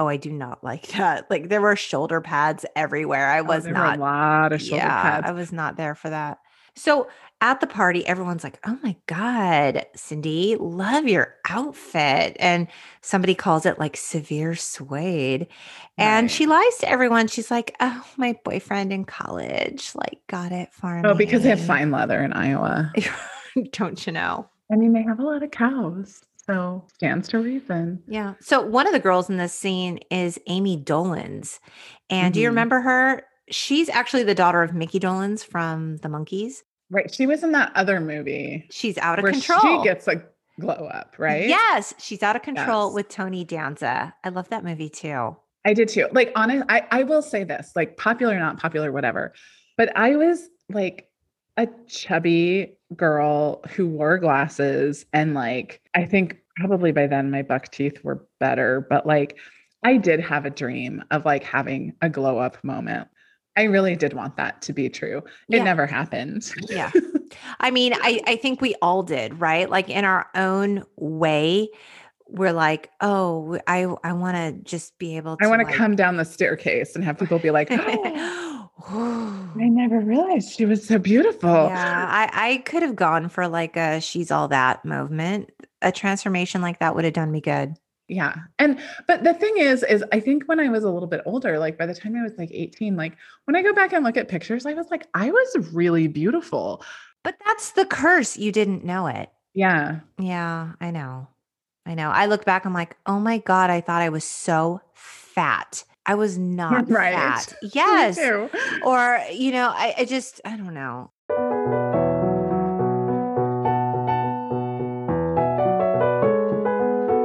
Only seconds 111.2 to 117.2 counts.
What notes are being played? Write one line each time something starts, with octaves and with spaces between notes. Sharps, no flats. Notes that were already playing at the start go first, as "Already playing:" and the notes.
B4 D5
B3
G#4 B4
B2
B4 D5
E2 C#5 E5
F#3
F#3
B2
B3
B2
B2 F#5 A5
B2
F#5 A5
B3
B2
B2
E2
B2 E5 G#5
D5 F#5
F#3
C#5 E5
B2
B4 D5
G#3 A4 C#5
G#3
G#4 B4
B3
B3 F#4 A4